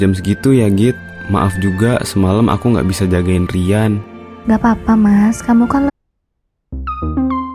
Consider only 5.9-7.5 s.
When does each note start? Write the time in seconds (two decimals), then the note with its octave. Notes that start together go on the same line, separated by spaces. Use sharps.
6.72 C2
6.87 D#6
7.02 D#2
7.17 C4
7.30 C6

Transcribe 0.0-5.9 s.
jam segitu ya, Git. Maaf juga, semalam aku nggak bisa jagain Rian. Gak apa-apa, Mas, kamu kan